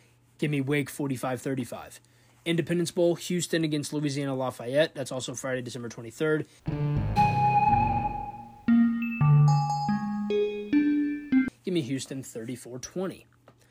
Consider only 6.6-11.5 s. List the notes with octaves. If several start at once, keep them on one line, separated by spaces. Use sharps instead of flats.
D3 D#3
G#1 G#2
C3 E3 G3 G#5
F#1 A#2
A#3
E7
D3
G#5
G#5
G#3
G#4
D4
C4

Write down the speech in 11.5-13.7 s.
Give me Houston 34 20.